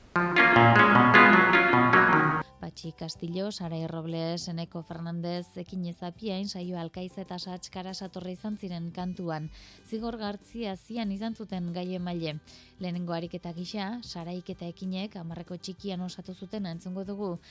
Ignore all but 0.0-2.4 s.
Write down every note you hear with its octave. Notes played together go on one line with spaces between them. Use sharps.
F3
A#3 C#4 F4
A#2
G#3 C#4
B2
G#3 B3 F4
F#3
C#4 F4
B2
F#3 A#3 C#4
D#3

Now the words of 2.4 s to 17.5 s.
Patxi Castillo, Sarai Robles, Eneko Fernandez, Ekin Ezapiain, saioa Alkaiz eta Satskara satorre izan ziren kantuan. Zigor Gartzia zian izan zuten gai emaile. Lehenengo ariketa gisa, Saraik eta Ekinek amarreko txikian osatu zuten entzungo dugu.